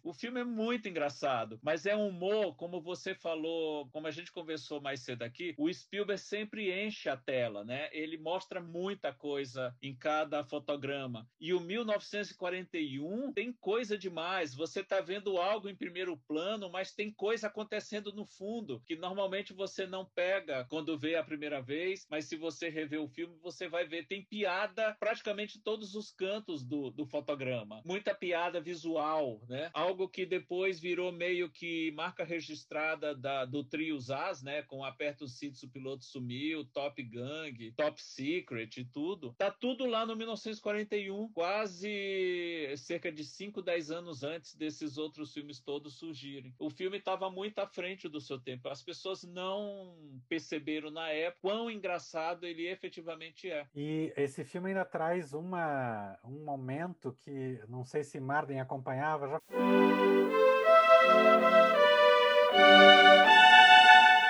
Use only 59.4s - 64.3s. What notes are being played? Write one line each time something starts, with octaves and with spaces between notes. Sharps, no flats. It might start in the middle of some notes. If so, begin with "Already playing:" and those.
G3 B3 D4 G4 B4
A4 C5
C5 E5
F#3 A3 C4
C5 E5
B4 D5
G3 D4 D5 F#5
F#5 A5